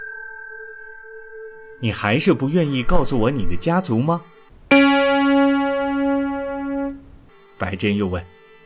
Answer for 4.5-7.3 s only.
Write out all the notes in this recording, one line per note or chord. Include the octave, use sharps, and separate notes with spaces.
C#4 D7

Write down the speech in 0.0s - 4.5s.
你还是不愿意告诉我你的家族吗？